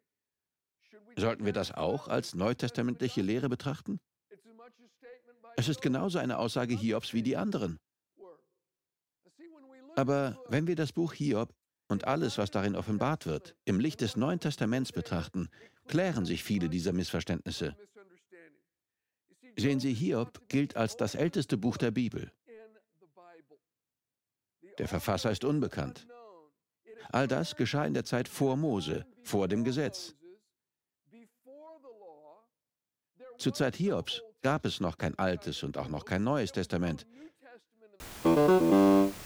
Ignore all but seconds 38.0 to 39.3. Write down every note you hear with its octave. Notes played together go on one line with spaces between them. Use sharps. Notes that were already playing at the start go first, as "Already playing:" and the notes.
E2
D3
F#3
E2
G2